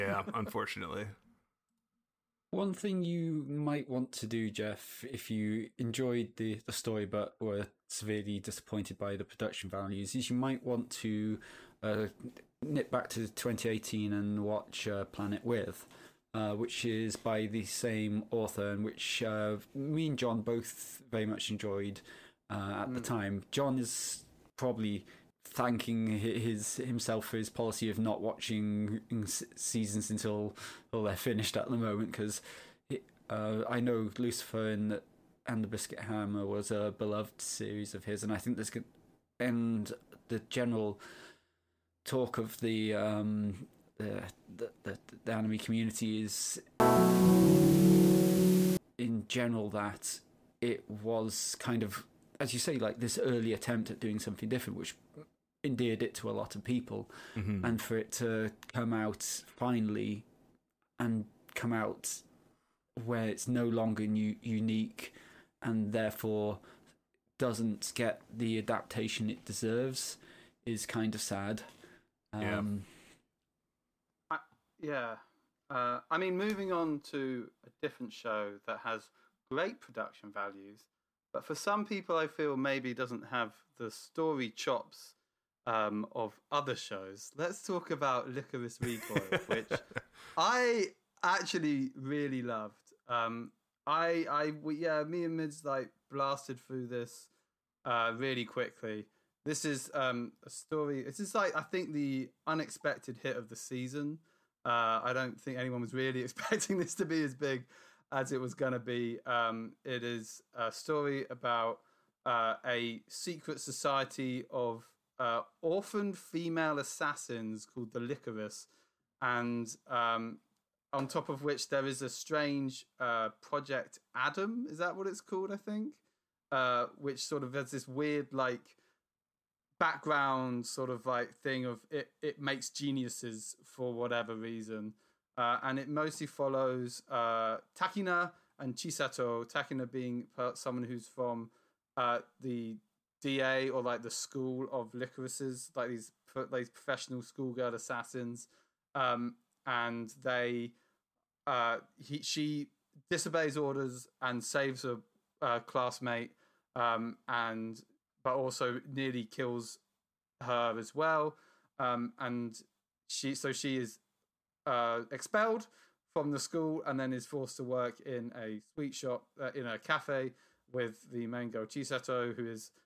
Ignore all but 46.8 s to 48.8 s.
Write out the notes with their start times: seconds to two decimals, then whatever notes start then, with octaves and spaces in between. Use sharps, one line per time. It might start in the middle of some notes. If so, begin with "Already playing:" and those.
Already playing: B2 A3 E4
46.96 F#3
47.20 F#3
47.25 E3
47.43 D3
47.52 E3
47.63 D3
47.72 E3
47.81 F#3
48.37 F#3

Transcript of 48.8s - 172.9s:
in general that it was kind of as you say like this early attempt at doing something different, which endeared it to a lot of people, and for it to come out finally and come out where it's no longer new, unique and therefore doesn't get the adaptation it deserves is kind of sad. Yeah. Um, Yeah. Uh, I mean, moving on to a different show that has great production values, but for some people, I feel maybe doesn't have the story chops um, of other shows. Let's talk about Lycoris Recoil, which I actually really loved. Um, I, I, we- yeah, me and Mids like blasted through this uh, really quickly. This is um, a story. This is like I think the unexpected hit of the season. Uh, I don't think anyone was really expecting this to be as big as it was going to be. Um, it is a story about uh, a secret society of uh, orphaned female assassins called the Lycoris, and um, on top of which there is a strange uh, Project Adam. Is that what it's called? I think, uh, which sort of has this weird like background sort of like thing of it it makes geniuses for whatever reason. Uh, and it mostly follows uh, Takina and Chisato. Takina being someone who's from uh, the DA or like the school of lycorises like these these professional schoolgirl assassins. Um, and they uh, he, she disobeys orders and saves a uh, classmate um, and but also nearly kills her as well. Um, and she, so she is uh, expelled from the school and then is forced to work in a sweet shop, uh, in a cafe with the main girl Chisato, who is